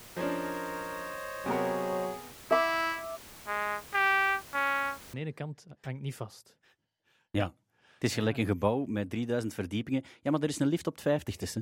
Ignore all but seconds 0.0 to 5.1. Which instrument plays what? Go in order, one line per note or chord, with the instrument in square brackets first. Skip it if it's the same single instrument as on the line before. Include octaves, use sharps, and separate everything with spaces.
[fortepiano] F3 C#4 D4 [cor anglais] A#4 [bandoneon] C5 C#5 D#5
[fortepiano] C3 B3 A#4 [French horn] F#3 [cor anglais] G#4
[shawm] E4 [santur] E5 D6
[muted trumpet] G#3
G4
C#4